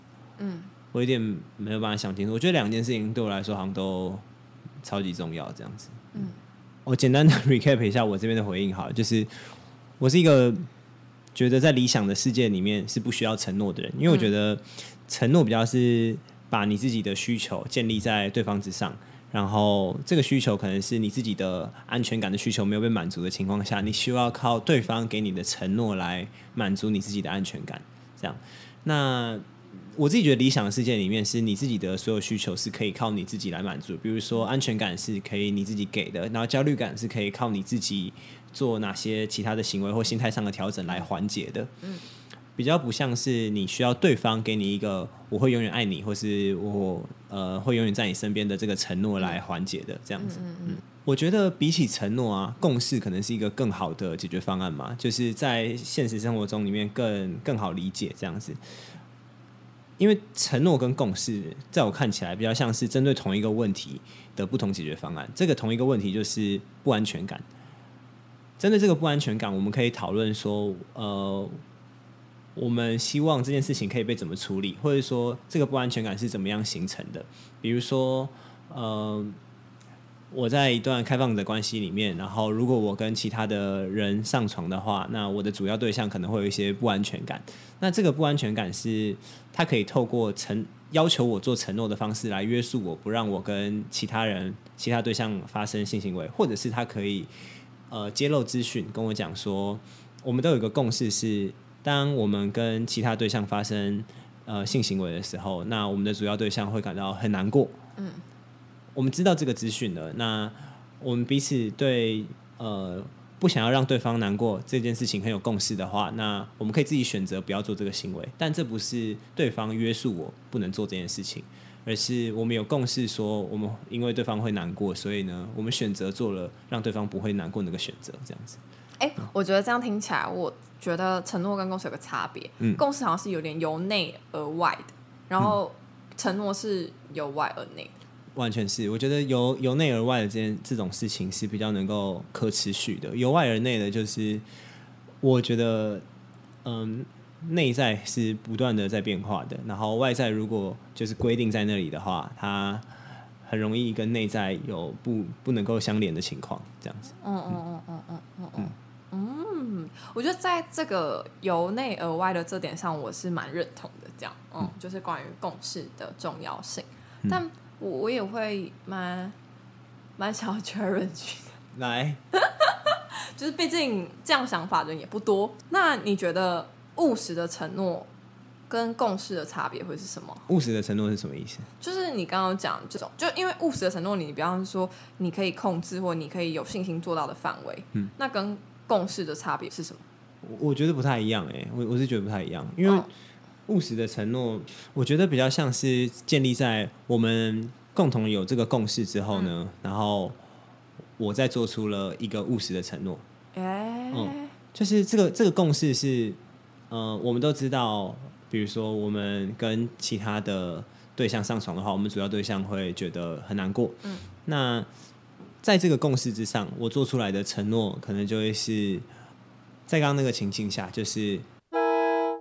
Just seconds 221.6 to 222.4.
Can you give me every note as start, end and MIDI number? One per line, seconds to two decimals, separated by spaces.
221.72 222.34 64
221.72 222.34 70
221.72 222.34 76
221.72 222.34 80